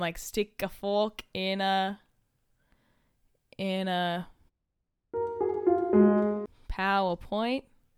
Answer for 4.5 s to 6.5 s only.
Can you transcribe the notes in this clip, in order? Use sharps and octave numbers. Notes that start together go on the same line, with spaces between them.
A#4
G#4
F4
G#3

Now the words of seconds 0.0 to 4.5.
Like stick a fork in a in a